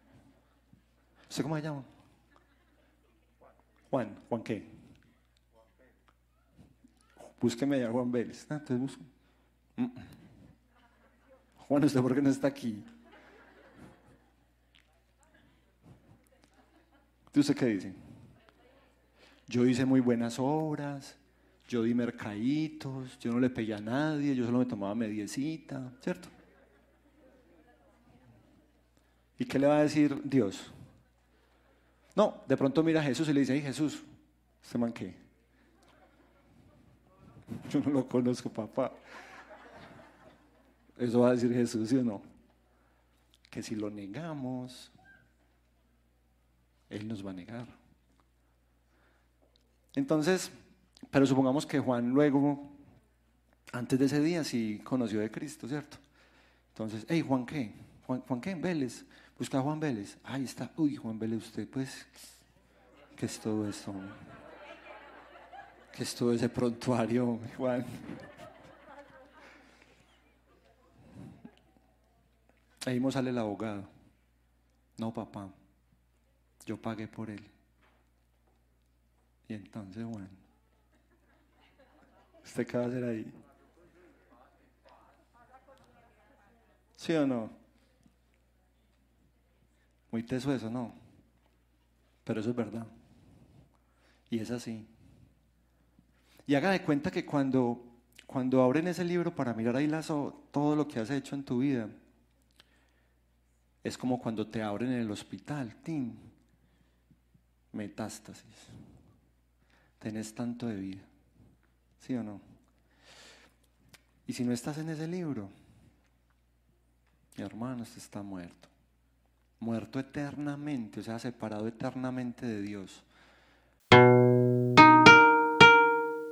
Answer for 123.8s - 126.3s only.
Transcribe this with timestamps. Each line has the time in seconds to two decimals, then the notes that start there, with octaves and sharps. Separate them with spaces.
123.92 B2
124.77 D#4
125.06 A#4
125.61 A#4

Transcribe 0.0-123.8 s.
¿Usted cómo se llama? Juan. ¿Juan qué? Búsqueme a Juan Vélez. Ah, entonces mm. Juan, ¿usted por qué no está aquí? ¿Usted qué dice? Yo hice muy buenas obras, yo di mercaditos, yo no le pegué a nadie, yo solo me tomaba mediecita, ¿cierto? ¿Y qué le va a decir Dios? No, de pronto mira a Jesús y le dice, ay Jesús, ¿este man qué? Yo no lo conozco, papá. Eso va a decir Jesús, ¿sí o no? Que si lo negamos, Él nos va a negar. Entonces, pero supongamos que Juan luego, antes de ese día, sí conoció de Cristo, ¿cierto? Entonces, hey, Juan, ¿qué? Juan, Juan ¿qué? Vélez. Busca a Juan Vélez. Ahí está. Uy, Juan Vélez, usted, pues, ¿qué es todo esto? ¿Qué es todo ese prontuario, Juan? Ahí mismo sale el abogado. No, papá, yo pagué por él. Y entonces, Juan, ¿Usted qué va a hacer ahí? ¿Sí o no? Muy teso eso, ¿no? Pero eso es verdad. Y es así. Y haga de cuenta que cuando, cuando abren ese libro para mirar ahí lazo, todo lo que has hecho en tu vida, es como cuando te abren en el hospital, ¡tin! Metástasis. Tenés tanto de vida. ¿Sí o no? Y si no estás en ese libro, mi hermano, está muerto. Muerto eternamente, o sea, separado eternamente de Dios.